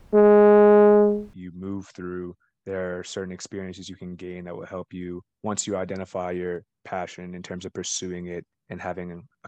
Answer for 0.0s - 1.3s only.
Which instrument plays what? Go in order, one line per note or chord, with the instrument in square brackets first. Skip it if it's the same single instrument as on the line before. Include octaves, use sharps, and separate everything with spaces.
[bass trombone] G#3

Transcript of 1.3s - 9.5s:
you move through, there are certain experiences you can gain that will help you once you identify your passion in terms of pursuing it and having a